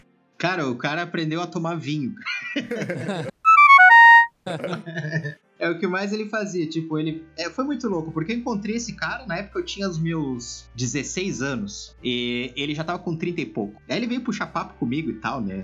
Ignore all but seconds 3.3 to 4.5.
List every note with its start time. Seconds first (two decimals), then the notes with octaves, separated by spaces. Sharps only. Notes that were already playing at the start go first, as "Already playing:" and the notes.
3.46 E6
3.57 D6
3.68 C#6
3.79 F#5
3.90 A#5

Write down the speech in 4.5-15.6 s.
é o que mais ele fazia. Tipo, ele. É, foi muito louco, porque eu encontrei esse cara, na época eu tinha os meus 16 anos. E ele já tava com 30 e pouco. Aí ele veio puxar papo comigo e tal, né?